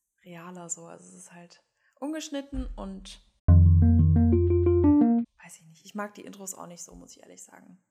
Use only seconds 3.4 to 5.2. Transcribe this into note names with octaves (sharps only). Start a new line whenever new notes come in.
F2 D#3
D#3
A#3
D#3
A#3
F4
F4
F4
D4
A#3